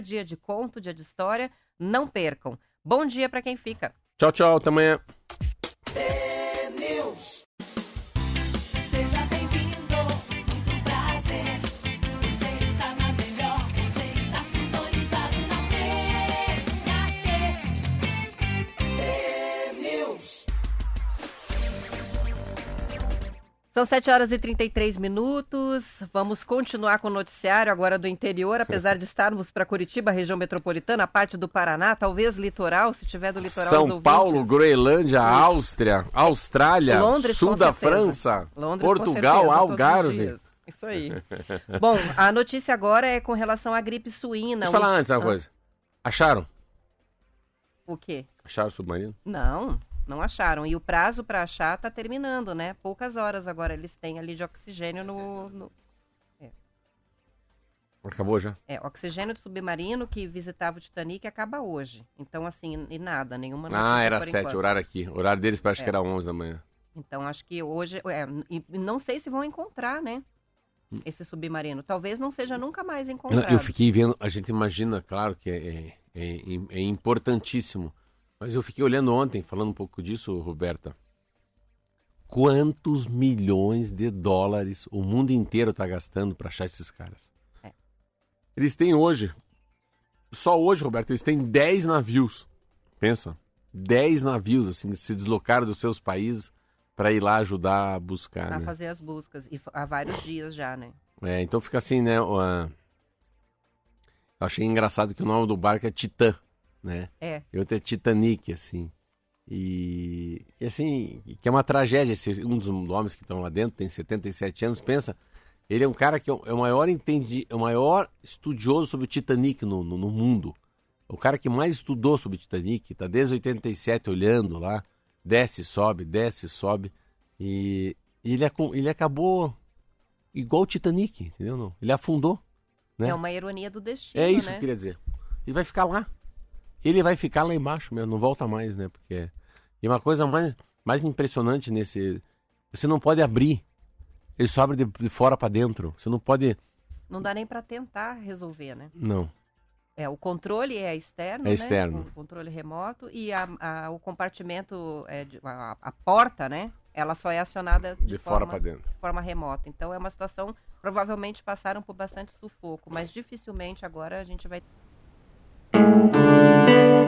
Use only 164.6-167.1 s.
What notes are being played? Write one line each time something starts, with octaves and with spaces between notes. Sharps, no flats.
A2 G#3
C#2 D3 D4
B3